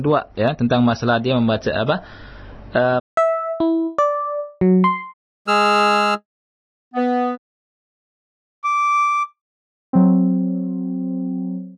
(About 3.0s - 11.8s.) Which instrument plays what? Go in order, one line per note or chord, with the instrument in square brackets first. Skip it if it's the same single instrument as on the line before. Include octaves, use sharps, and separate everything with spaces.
[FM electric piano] E5
E4
D5
F#3
C6
[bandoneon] G#3 G#4 E6 F6
[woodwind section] B3
[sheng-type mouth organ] D6
[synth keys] F#3 C4